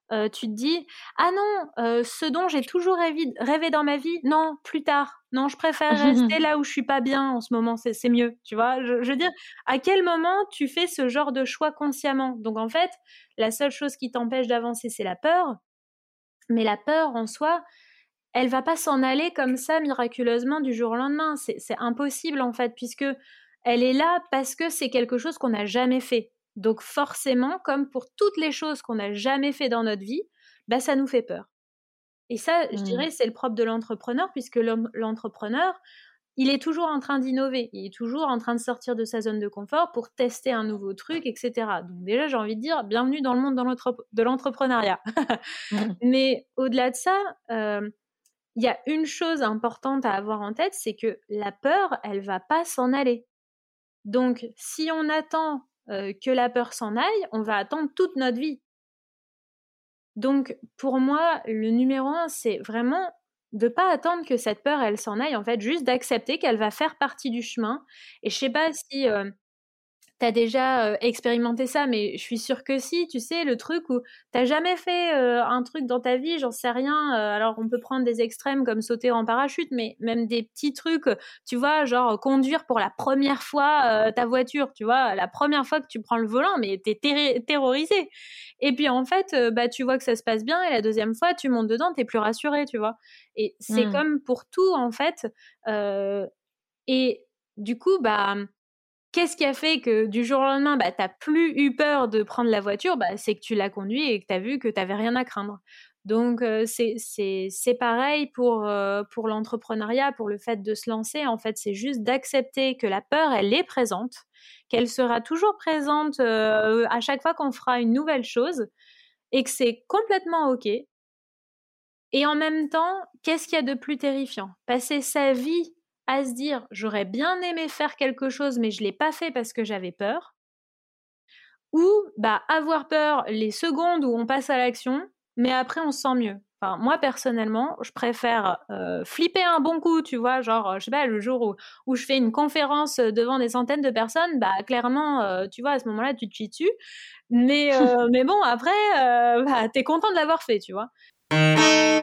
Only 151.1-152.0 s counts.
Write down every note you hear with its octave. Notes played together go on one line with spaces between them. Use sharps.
D#3
A3 D#4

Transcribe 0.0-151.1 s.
tu te dis ah non ce dont j'ai toujours rêvé, dans ma vie non plus tard non je préfère rester là où je suis pas bien en ce moment c'est mieux tu vois je, je, veux dire à quel moment tu fais ce genre de choix consciemment? Donc en fait la seule chose qui t'empêche d'avancer c'est la peur mais la peur en soi elle va pas s'en aller comme ça miraculeusement du jour au lendemain. C'est impossible en fait, puisque elle est là parce que c'est quelque chose qu'on n'a jamais fait. Donc forcément, comme pour toutes les choses qu'on n'a jamais fait dans notre vie, bah ça nous fait peur. Et ça, je mmh. dirais, c'est le propre de l'entrepreneur, puisque l'entrepreneur, il est toujours en train d'innover, il est toujours en train de sortir de sa zone de confort pour tester un nouveau truc, etc. Donc déjà, j'ai envie de dire, bienvenue dans le monde de l'entrepreneuriat. Mmh. Mais au-delà de ça, euh, il y a une chose importante à avoir en tête, c'est que la peur, elle va pas s'en aller. Donc, si on attend euh, que la peur s'en aille, on va attendre toute notre vie. Donc, pour moi, le numéro un, c'est vraiment de pas attendre que cette peur, elle s'en aille, en fait, juste d'accepter qu'elle va faire partie du chemin. Et je sais pas si, euh, t'as déjà euh, expérimenté ça, mais je suis sûre que si, tu sais, le truc où t'as jamais fait euh, un truc dans ta vie, j'en sais rien. Euh, alors on peut prendre des extrêmes comme sauter en parachute, mais même des petits trucs, tu vois, genre conduire pour la première fois ta voiture, tu vois, la première fois que tu prends le volant, mais t'es terrorisé. Et puis en fait, bah tu vois que ça se passe bien, et la deuxième fois, tu montes dedans, t'es plus rassuré, tu vois. Et c'est mmh. comme pour tout en fait. et du coup, bah Qu'est-ce qui a fait que du jour au lendemain, bah, t'as plus eu peur de prendre la voiture? Bah, C'est que tu l'as conduit et que tu as vu que tu n'avais rien à craindre. Donc euh, c'est pareil pour, euh, pour l'entrepreneuriat, pour le fait de se lancer. En fait, c'est juste d'accepter que la peur, elle est présente, qu'elle sera toujours présente euh, à chaque fois qu'on fera une nouvelle chose et que c'est complètement OK. Et en même temps, qu'est-ce qu'il y a de plus terrifiant? Passer sa vie à se dire j'aurais bien aimé faire quelque chose mais je l'ai pas fait parce que j'avais peur ou bah avoir peur les secondes où on passe à l'action mais après on se sent mieux. Enfin, moi personnellement, je préfère euh, flipper un bon coup, tu vois, genre je sais pas le jour où, où je fais une conférence devant des centaines de personnes, bah clairement, euh, tu vois, à ce moment-là, tu te chies dessus. Mais euh, mais bon, après, bah, t'es content de l'avoir fait, tu vois.